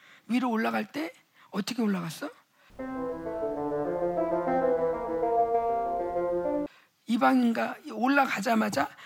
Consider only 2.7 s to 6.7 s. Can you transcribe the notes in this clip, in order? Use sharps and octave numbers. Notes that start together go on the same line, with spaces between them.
C4
E3
E3
A3
D3
D3
D3
F3
F3
E4
F3
C4
E3
E3
A#3
E3
A#3
A#3
A#3
C3
F3
F3
F3
F3
D4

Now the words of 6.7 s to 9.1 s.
이방인과 올라가자마자